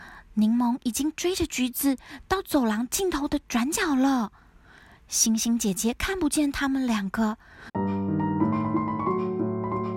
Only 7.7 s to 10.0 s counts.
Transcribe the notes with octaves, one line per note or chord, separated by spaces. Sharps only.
G2 A#5
D#3
A#5
A2 B5
C6
B5
A2 C6
B5
C#6
F#3 C6
A2
B5
F#3 C6